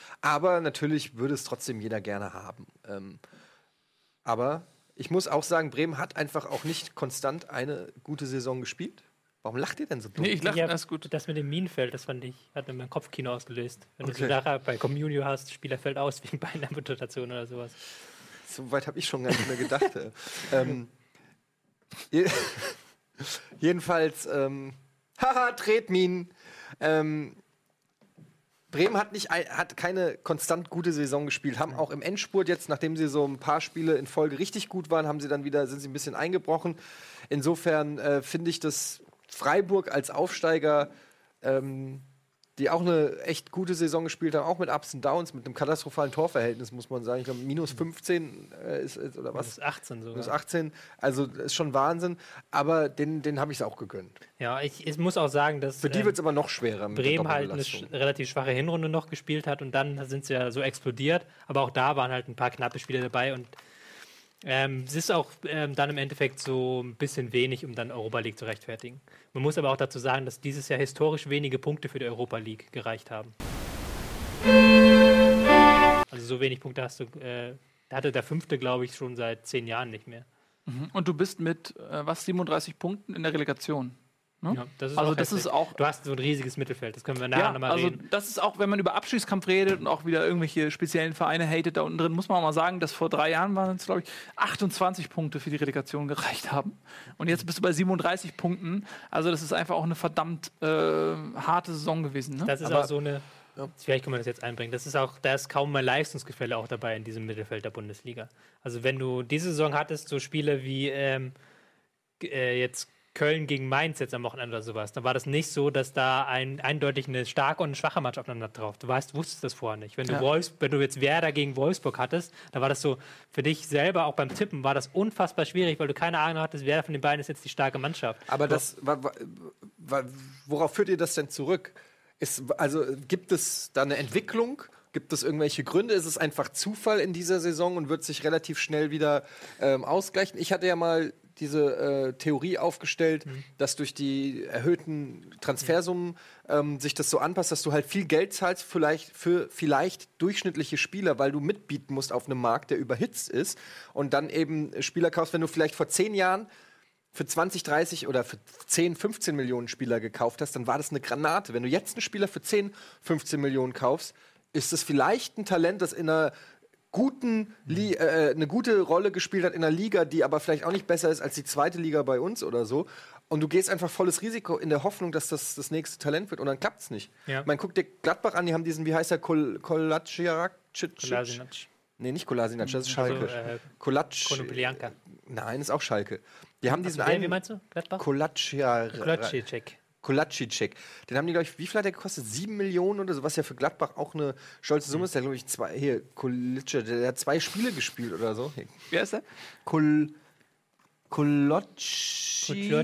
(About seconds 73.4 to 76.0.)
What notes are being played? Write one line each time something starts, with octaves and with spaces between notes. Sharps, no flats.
A3 C5
D4 F#4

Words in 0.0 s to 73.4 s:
Aber natürlich würde es trotzdem jeder gerne haben. Ähm, aber ich muss auch sagen, Bremen hat einfach auch nicht konstant eine gute Saison gespielt. Warum lacht ihr denn so dumm? Nee, ich lache, Ja, alles gut. Das mit dem Minenfeld, das fand ich, hat mir mein Kopfkino ausgelöst. Wenn du Okay. so nachher bei Communio hast, Spieler fällt aus wegen Beinamputation oder sowas. So weit habe ich schon gar nicht mehr gedacht. äh. ähm, je jedenfalls, ähm, haha, Tretminen. Ähm, Bremen hat, nicht, hat keine konstant gute Saison gespielt, haben auch im Endspurt jetzt, nachdem sie so ein paar Spiele in Folge richtig gut waren, haben sie dann wieder, sind sie ein bisschen eingebrochen. Insofern äh, finde ich, dass Freiburg als Aufsteiger, ähm, die auch eine echt gute Saison gespielt haben, auch mit Ups und Downs, mit einem katastrophalen Torverhältnis, muss man sagen. Ich glaube, minus 15 äh, ist, ist, oder was? ist 18 sogar. Minus 18. Also, ist schon Wahnsinn. Aber den, den habe ich es auch gegönnt. Ja, ich, ich muss auch sagen, dass Für die ähm, wird es aber noch schwerer. Bremen halt eine sch relativ schwache Hinrunde noch gespielt hat und dann sind sie ja so explodiert. Aber auch da waren halt ein paar knappe Spiele dabei und ähm, es ist auch ähm, dann im Endeffekt so ein bisschen wenig, um dann Europa League zu rechtfertigen. Man muss aber auch dazu sagen, dass dieses Jahr historisch wenige Punkte für die Europa League gereicht haben.